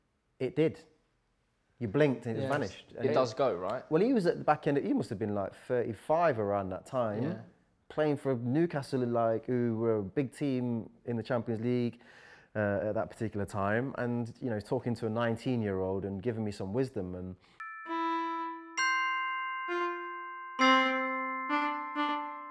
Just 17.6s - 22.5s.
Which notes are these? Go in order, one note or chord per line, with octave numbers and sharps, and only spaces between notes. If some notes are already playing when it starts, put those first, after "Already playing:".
Already playing: E6 A6 D7
E4
C6 G6 C7 F7
F4
C4 C6 E6 A6 C7
D4
D4